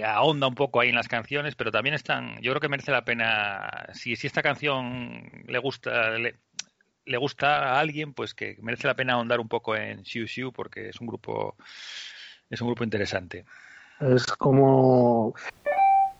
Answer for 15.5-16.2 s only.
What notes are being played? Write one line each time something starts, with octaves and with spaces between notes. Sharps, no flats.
D5
F#5
G5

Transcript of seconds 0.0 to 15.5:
ahonda un poco ahí en las canciones, pero también están, yo creo que merece la pena, si, si esta canción le gusta, le, le gusta a alguien, pues que merece la pena ahondar un poco en Xiu Xiu porque es un grupo es un grupo interesante. Es como.